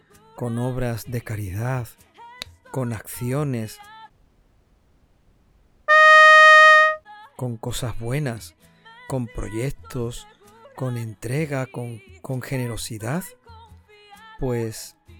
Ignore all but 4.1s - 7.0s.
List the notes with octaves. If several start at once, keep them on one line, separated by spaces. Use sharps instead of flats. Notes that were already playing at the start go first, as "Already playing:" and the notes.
D#5